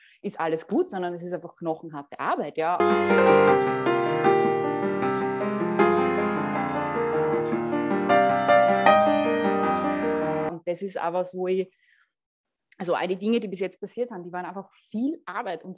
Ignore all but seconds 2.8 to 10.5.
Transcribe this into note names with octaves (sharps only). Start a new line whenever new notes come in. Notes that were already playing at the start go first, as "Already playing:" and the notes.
Already playing: G2 F4 G#4
G2
G3 A#4
C5
D3 G4 A#4
C3 G4
C3
A#3 F4
D#3
A#2 G4
A#2
D4
G3
C3
C3
G#3
F3
G2 F4 G#4
C4
G#3
D3
F2
D4
A#3
D#3
A#2
A#2
D4
G3
C3 D5 F5
C3
C4 D5 F5
G3
G#2 D#5 G5
D4
A#3
G3
F2
D4
A#3
D#3